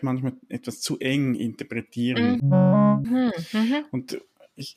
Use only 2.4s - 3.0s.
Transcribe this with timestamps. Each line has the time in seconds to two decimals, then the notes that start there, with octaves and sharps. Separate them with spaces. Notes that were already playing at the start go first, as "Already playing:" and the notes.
Already playing: C#3
2.51 F#3
2.74 G#3